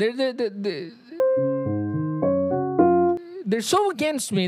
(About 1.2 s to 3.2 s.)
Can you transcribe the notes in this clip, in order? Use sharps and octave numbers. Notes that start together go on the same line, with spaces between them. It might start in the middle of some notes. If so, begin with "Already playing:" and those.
Already playing: C5
C#3
G#2
D#3
F#2 C#5
C#3 F#4
F#2 F4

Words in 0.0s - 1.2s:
They're they're, they're,